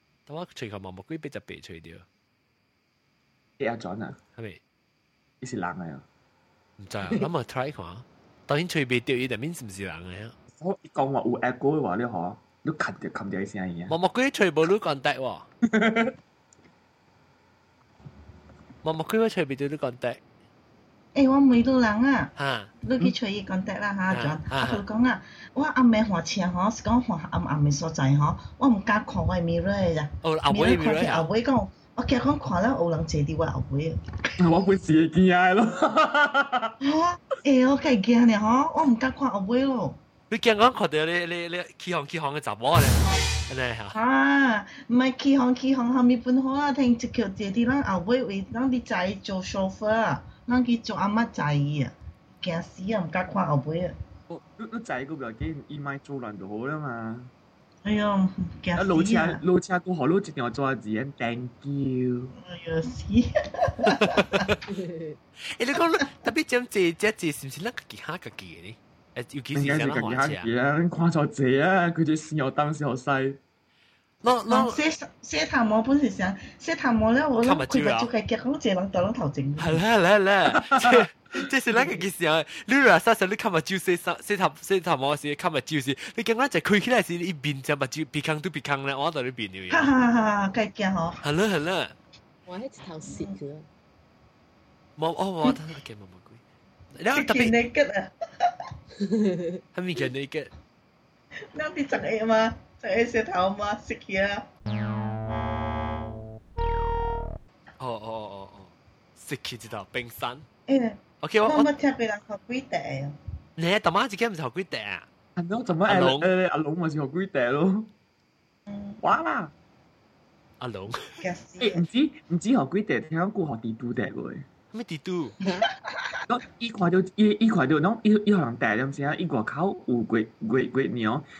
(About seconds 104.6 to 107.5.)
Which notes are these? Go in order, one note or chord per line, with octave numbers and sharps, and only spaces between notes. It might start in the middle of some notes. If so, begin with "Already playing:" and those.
A2 G#3
D#2
D#1 A#4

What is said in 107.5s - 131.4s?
oh oh oh oh, Xích kia chỉ thảo bình sẵn. Ê, okay, mà mà chắc bị là học quý tệ. Nè, tầm á chỉ kém học quý tệ à? Anh đó tầm á, anh lũng. Anh lũng mà ừ. chỉ học quý tệ luôn. Quá là. Anh lũng. Ê, không chỉ, không chỉ học quý tệ, anh cũng học tỷ tu tệ rồi. Mấy tỷ 一看到一，一看到侬，一一行大点啥，一挂口有贵贵贵鸟，